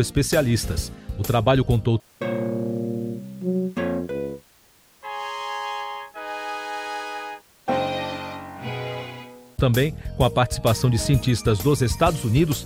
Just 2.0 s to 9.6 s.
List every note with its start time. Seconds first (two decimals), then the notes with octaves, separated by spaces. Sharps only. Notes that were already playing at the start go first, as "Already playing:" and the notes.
2.21 C2 A#2 C5 C#5
3.42 F#3
3.77 F2 A#3 C4 C#5
4.09 C#2 B4
5.05 G#4 C#5 G#5 A#5 C6
6.16 D#4 G#4 B4 D#5 G#5
7.68 F#1 D4 C5 D#5 G5
8.59 B2 G#4 B4